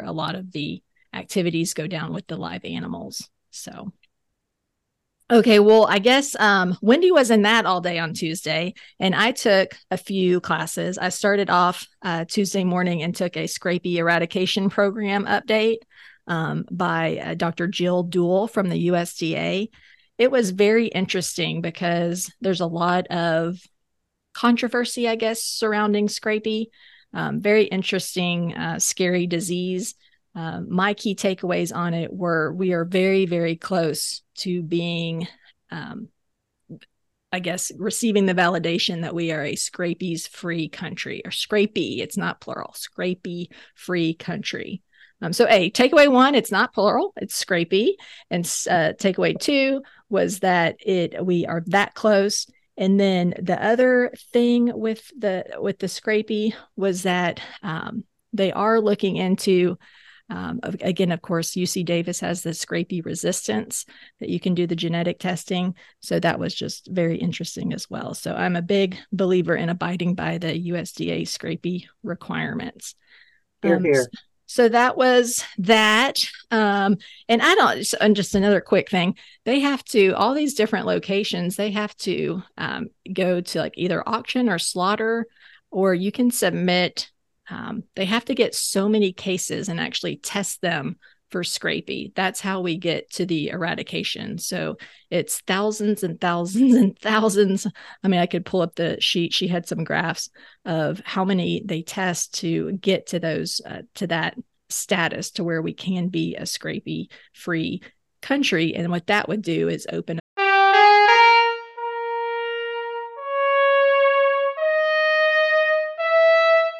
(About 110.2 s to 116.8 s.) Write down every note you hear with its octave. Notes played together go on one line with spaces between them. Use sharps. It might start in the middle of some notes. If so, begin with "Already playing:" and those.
G4
G#4
A#4
A#4
C#5
D#5
E5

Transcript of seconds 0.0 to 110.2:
a lot of the activities go down with the live animals. So. Okay, well, I guess um, Wendy was in that all day on Tuesday, and I took a few classes. I started off uh, Tuesday morning and took a scrapie eradication program update um, by uh, Dr. Jill Duell from the USDA. It was very interesting because there's a lot of controversy, I guess, surrounding scrapie. Um, very interesting, uh, scary disease. Um, my key takeaways on it were we are very, very close to being, um, I guess, receiving the validation that we are a scrapies free country or scrapie. It's not plural, scrapie free country. Um, so, A, takeaway one, it's not plural, it's scrapie. And uh, takeaway two was that it we are that close. And then the other thing with the with the scrapie was that um, they are looking into um, again, of course, UC Davis has the scrapie resistance that you can do the genetic testing. So that was just very interesting as well. So I'm a big believer in abiding by the USDA scrapie requirements. Here, Um, here. So that was that. Um, and I don't, and just another quick thing they have to, all these different locations, they have to um, go to like either auction or slaughter, or you can submit um, they have to get so many cases and actually test them for scrapie. That's how we get to the eradication. So it's thousands and thousands and thousands. I mean, I could pull up the sheet. She had some graphs of how many they test to get to those uh, to that status to where we can be a scrapie free country. And what that would do is open